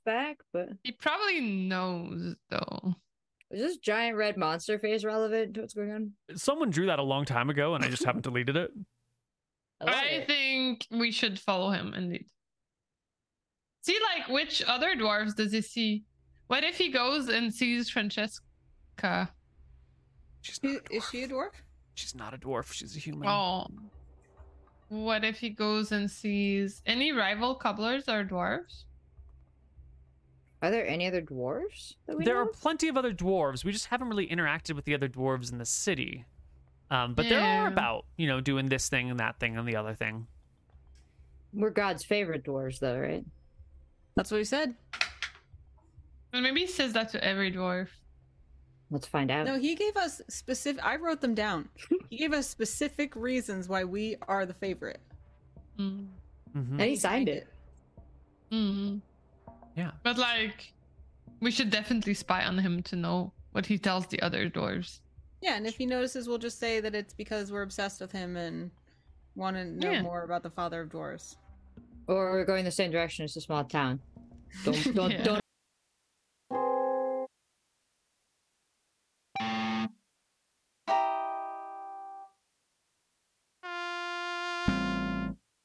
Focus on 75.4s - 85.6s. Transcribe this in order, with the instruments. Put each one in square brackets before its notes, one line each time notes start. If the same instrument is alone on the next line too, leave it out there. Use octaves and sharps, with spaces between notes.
[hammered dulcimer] C4 G#4 C5
[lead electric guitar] A3 G5
[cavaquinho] E4 G4 D#5 A#5
[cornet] F4
[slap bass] A1 G3 C4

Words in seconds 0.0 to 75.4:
back, but He probably knows though. is this giant red monster face relevant to what's going on? Someone drew that a long time ago, and I just haven't deleted it. I, I it. think we should follow him indeed. See, like, which other dwarves does he see? What if he goes and sees Francesca? She's not a Is she a dwarf? She's not a dwarf. She's a human. Oh. What if he goes and sees any rival cobblers or dwarves? Are there any other dwarves that we there know? are plenty of other dwarves. We just haven't really interacted with the other dwarves in the city. Um, but there are Yeah. about, you know, doing this thing and that thing and the other thing. We're God's favorite dwarves, though, right? That's what he said. Well, maybe he says that to every dwarf. Let's find out. No, he gave us specific. I wrote them down. he gave us specific reasons why we are the favorite. Mm. hmm and he signed it. hmm Yeah. But like, we should definitely spy on him to know what he tells the other dwarves. Yeah, and if he notices, we'll just say that it's because we're obsessed with him and want to know Yeah. more about the father of dwarves. Or we're going the same direction. It's a small town. Don't don't Yeah. don't